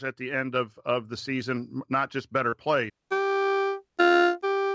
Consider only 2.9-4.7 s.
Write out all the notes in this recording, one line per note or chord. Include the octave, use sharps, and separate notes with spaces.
G4
F4
G4